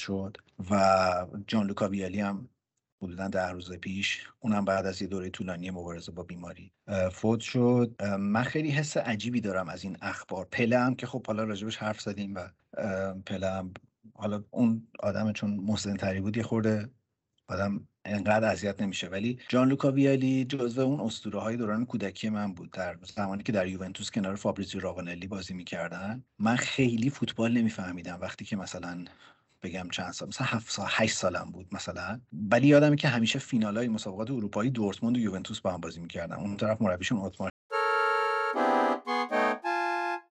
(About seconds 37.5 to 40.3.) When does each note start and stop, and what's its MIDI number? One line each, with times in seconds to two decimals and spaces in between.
37.72 38.50 69
37.72 38.50 70
37.72 38.50 73
37.72 38.50 89
38.55 38.93 59
38.55 38.93 60
38.55 38.93 62
38.55 38.93 64
38.55 38.93 67
38.55 38.93 68
39.07 39.22 59
39.07 39.22 68
39.07 39.22 84
39.07 39.22 85
39.31 39.51 57
39.31 39.51 59
39.31 39.51 63
39.31 39.51 73
39.31 39.51 75
39.31 39.51 79
39.64 40.14 65
39.64 40.14 80
39.64 40.14 81